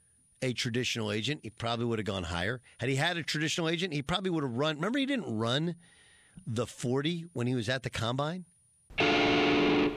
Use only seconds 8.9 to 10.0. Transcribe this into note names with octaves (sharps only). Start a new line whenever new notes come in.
D4 F4 F#4 G#4 A4 F5